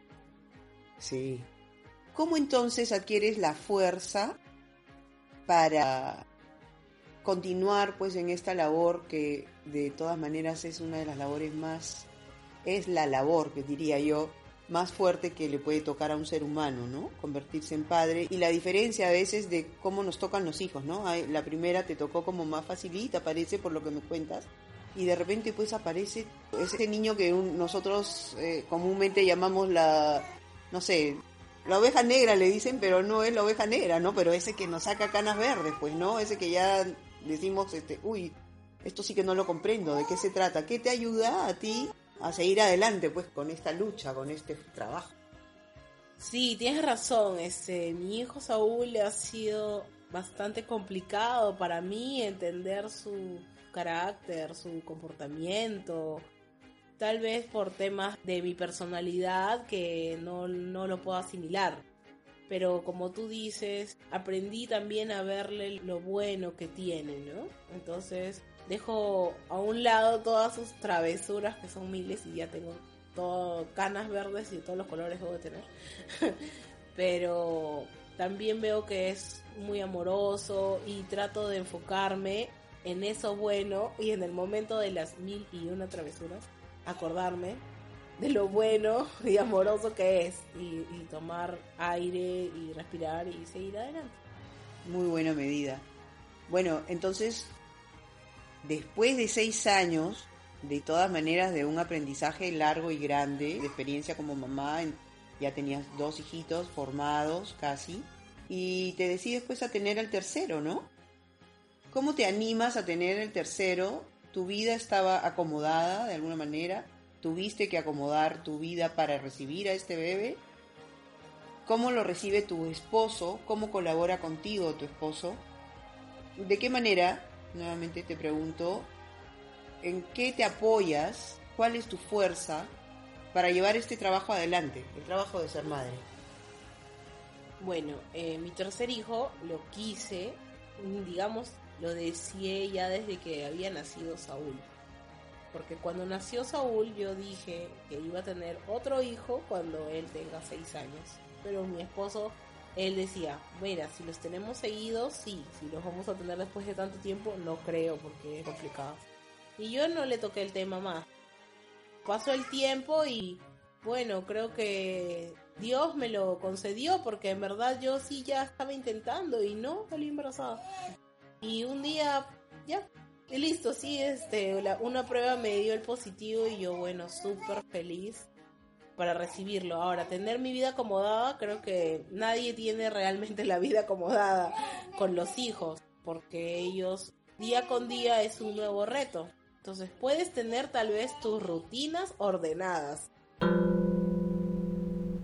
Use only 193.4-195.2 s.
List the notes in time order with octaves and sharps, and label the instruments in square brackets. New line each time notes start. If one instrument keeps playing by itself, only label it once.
[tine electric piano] F3 G3 B4